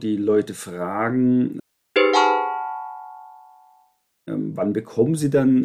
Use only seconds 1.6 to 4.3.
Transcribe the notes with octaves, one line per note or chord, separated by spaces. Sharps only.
D#4 G4 G#4 B4 C5
F#5 G#5 A5 B5 C#6 F6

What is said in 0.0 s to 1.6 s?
die Leute fragen,